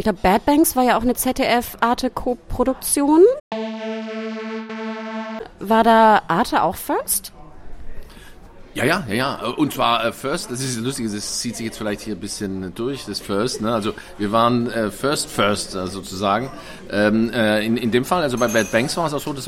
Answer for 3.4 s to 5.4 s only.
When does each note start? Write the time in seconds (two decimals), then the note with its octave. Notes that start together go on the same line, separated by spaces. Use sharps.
3.52 A3
4.69 A3